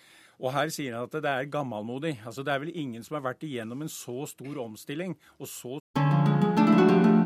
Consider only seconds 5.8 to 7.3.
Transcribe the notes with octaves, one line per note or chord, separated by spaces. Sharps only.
D3 C#4
F3
G#3
G#3
A3 D4
E4
F3
F#4
F3 G4
A3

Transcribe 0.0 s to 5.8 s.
Og her sier han at det er gammelmodig. Altså Det er vel ingen som har vært igjennom en så stor omstilling og så